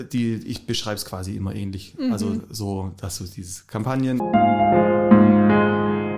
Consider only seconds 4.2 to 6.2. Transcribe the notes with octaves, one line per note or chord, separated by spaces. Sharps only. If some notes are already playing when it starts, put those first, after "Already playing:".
Already playing: F3 G#3 G#5
G#2 F5
F5
F3 G#3
G#2
G#3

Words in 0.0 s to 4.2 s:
die, ich beschreibe es quasi immer ähnlich. Mhm. Also so, dass so dieses Kampagnen.